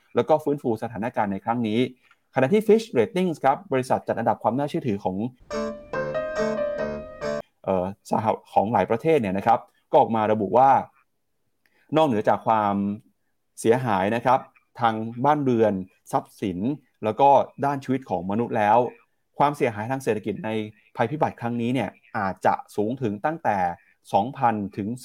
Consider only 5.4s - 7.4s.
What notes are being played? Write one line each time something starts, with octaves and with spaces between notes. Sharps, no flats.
D3 A3 D4 D5
D2 C5
D#5
D3 A3 D4 D#5
D5
D2 D#5
D3 A3 D4 D5